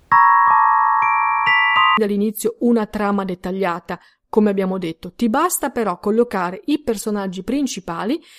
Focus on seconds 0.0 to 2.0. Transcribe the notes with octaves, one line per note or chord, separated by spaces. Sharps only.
A#5 B5 C#6 E6 G#6 A#6
A5 D6
D7
B6 F7
C6 D#6 B6 F7